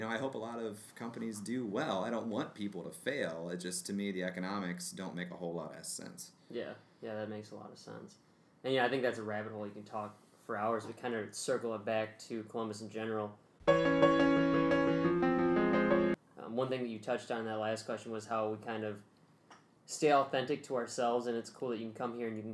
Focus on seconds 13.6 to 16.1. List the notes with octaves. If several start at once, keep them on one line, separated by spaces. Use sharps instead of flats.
E3 C#5
C#4
E3 C#5
C#4
E3
E3
C#4
E3
F3
C4
F3
G#3
G#3 C5
F3 C#5